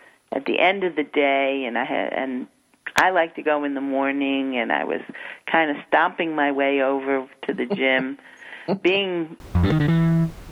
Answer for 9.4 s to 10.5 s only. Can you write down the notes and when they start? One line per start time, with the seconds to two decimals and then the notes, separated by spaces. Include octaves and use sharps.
9.55 F2
9.63 G2
9.72 D#3
9.80 D3
9.88 E3